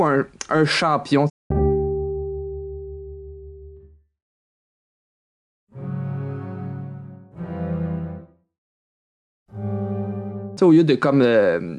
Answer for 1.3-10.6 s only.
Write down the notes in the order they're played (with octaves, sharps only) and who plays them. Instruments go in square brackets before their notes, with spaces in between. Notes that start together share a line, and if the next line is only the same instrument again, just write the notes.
[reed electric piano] D2 G4
[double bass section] G#2 C#3 F#3
F2 E3 F3 G3
[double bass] G#2 G3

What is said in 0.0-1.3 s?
ou un, champion,